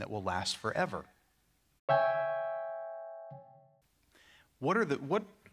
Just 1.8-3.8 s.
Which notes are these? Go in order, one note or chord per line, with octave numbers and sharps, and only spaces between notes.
C#5 E5 G5 G#5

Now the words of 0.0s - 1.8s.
that will last forever?